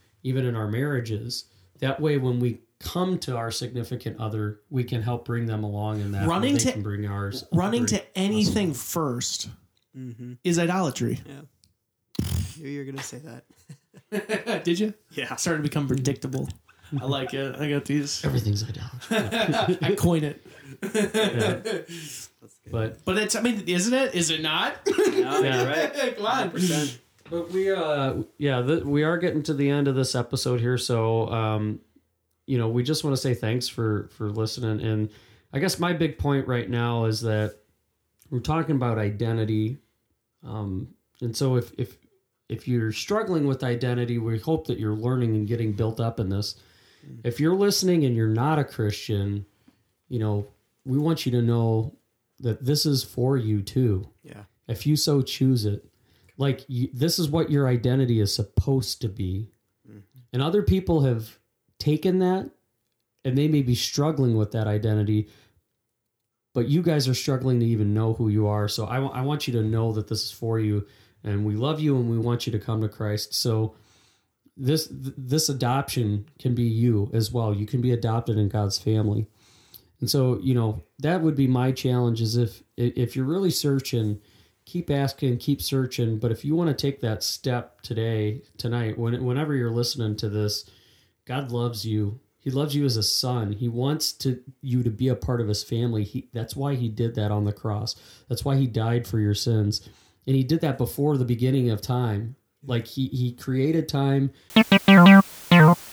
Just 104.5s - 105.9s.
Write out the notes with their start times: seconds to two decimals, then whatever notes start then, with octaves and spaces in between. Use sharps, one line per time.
104.56 A3
104.72 G3
104.88 G3
104.97 F3
105.06 G3
105.51 F3
105.60 D#3
105.68 F3